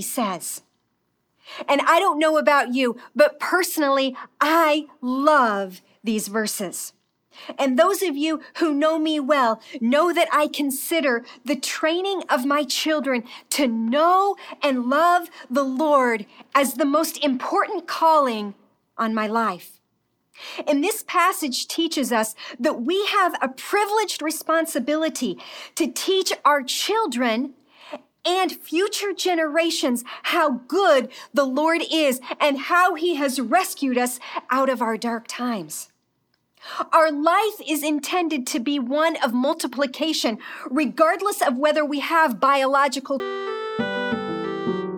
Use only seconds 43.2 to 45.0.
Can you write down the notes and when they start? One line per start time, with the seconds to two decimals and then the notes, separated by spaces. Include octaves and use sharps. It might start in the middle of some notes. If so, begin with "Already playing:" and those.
Already playing: B3 G4
43.47 A4
43.79 G3 B4
43.95 B3
44.12 G3 A4
44.28 E3
44.44 G4
44.67 F#3